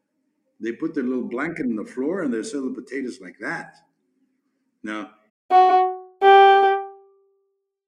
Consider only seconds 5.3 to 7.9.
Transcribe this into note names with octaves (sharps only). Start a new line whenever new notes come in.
F#4
G4